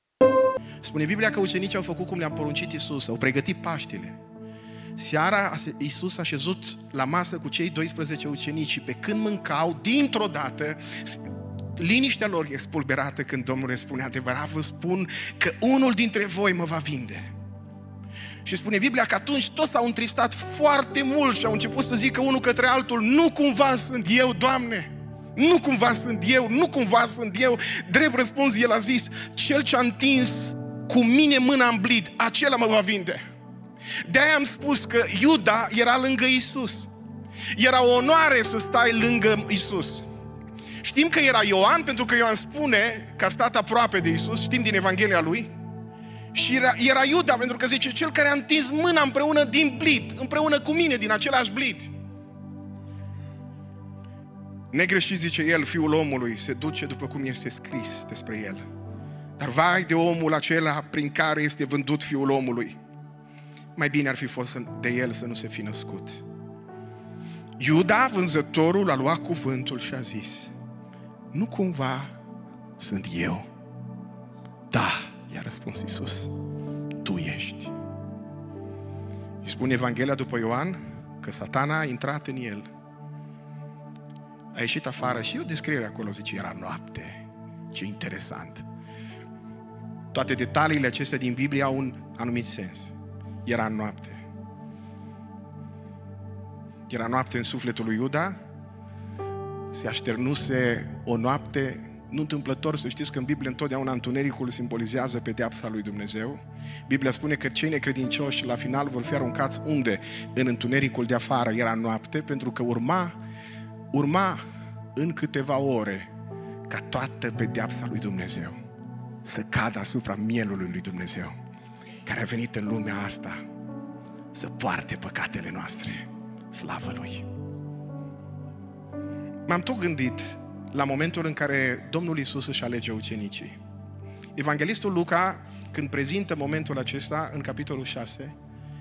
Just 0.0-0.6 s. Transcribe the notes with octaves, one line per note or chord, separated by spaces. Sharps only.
C5